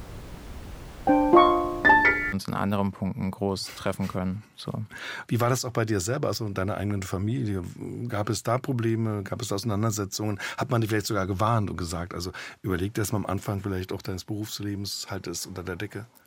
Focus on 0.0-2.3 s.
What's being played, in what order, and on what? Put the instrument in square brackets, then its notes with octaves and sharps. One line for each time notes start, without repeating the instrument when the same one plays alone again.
[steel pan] D4 C5 G5
F4 D#5 C#6
[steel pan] D4 [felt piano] A5 A6
[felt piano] F6 B6 C#7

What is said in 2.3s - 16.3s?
uns in anderen Punkten groß treffen können. So. Wie war das auch bei dir selber, also in deiner eigenen Familie? Gab es da Probleme? Gab es Auseinandersetzungen? Hat man dich vielleicht sogar gewarnt und gesagt, also überleg dir das mal am Anfang vielleicht auch deines Berufslebens, halt es unter der Decke?